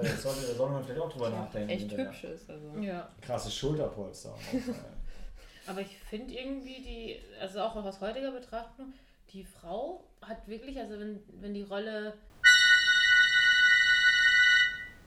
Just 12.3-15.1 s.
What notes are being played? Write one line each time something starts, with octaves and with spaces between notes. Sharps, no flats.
F#6 A#6 B6